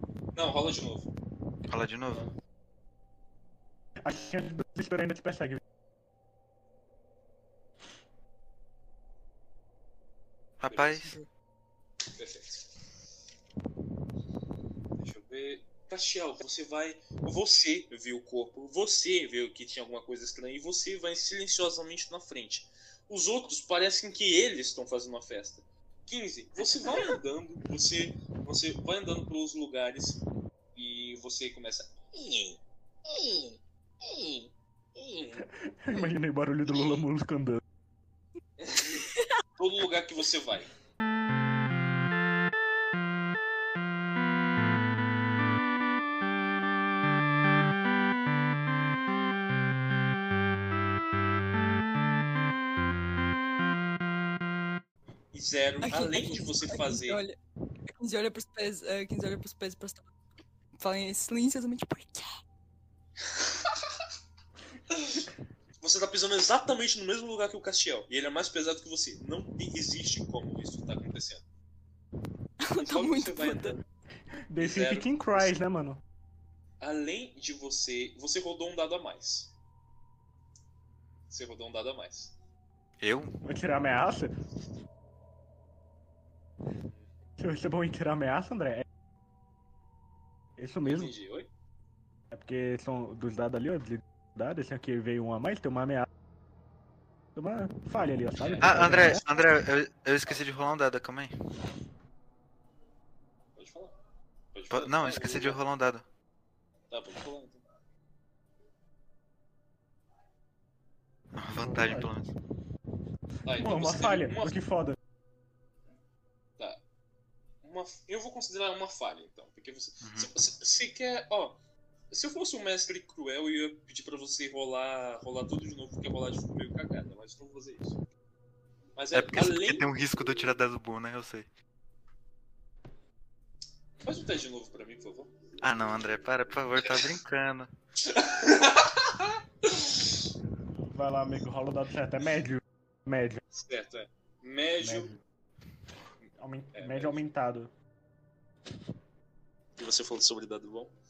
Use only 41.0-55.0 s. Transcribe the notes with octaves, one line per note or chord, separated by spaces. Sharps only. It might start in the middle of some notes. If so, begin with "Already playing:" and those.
Already playing: A3
C3
F3
A4
A4
F3
A4
F3
B3
A2
B3
D4
D4
G3
D4
D3
G3
B3
D3
C4
G3
C3
G3
G2
E4
G2
A3
D3
C4
F2
C4
F3
F3
F3